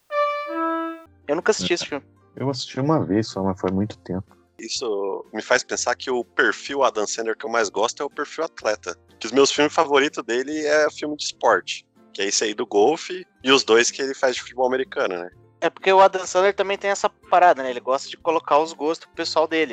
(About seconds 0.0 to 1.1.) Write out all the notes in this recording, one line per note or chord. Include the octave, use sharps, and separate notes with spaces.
D5
E4